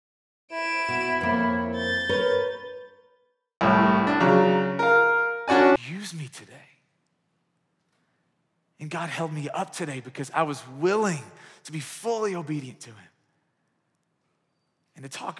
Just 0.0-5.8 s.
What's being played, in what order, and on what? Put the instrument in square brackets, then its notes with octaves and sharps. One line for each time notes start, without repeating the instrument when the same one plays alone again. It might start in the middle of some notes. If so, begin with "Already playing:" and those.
[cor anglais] E4 [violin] D7 E7
[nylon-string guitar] B2
[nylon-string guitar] F2 A#3 [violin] C4 C#5
[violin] G6 A6
[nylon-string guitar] A#4 B4 C#5
[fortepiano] C2 A2
D4
C#3 F#3 A#5
A#4 F5
C#4 D4 F#4 D5 G#5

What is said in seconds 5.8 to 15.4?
use me today? And God held me up today because I was willing to be fully obedient to Him and to talk